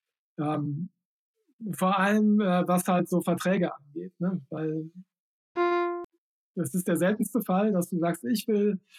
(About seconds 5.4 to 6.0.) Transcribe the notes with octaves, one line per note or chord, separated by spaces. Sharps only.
F4